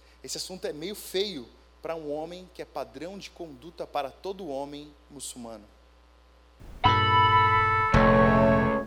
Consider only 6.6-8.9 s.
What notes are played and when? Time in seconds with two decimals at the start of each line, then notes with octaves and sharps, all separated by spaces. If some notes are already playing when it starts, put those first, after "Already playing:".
6.85 G2 A#2 A4 B5
7.94 F1 C#2 A#2 A3 C#5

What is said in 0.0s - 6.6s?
Esse assunto é meio feio para um homem que é padrão de conduta para todo homem muçulmano.